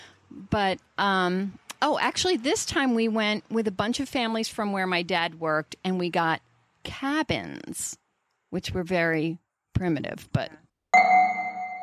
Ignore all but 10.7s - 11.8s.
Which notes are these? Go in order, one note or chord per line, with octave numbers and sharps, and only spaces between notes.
F#5 G5